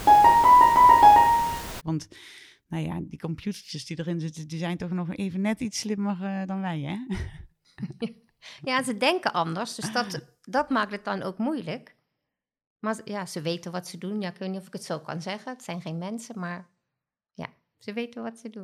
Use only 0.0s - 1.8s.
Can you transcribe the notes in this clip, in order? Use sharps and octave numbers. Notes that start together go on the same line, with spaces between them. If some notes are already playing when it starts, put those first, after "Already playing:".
G#5
A#5
B5
A#5
B5
A#5
G#5
A#5